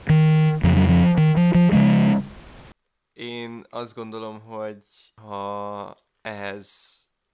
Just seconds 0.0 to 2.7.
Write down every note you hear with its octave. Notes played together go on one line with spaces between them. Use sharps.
D#3
F2 C#3 F3
F#3
F3
D#3
F3
F3
C#3 F3 G#3